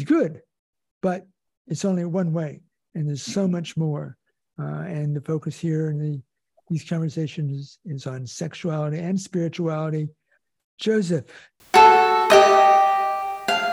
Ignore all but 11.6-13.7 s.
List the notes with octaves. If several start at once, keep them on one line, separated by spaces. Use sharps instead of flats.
F#4 A4
G4 D#5 D#6
F5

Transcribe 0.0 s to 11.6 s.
good, but it's only one way, and there's so much more. and the focus here in the, these conversations is on sexuality and spirituality. Joseph,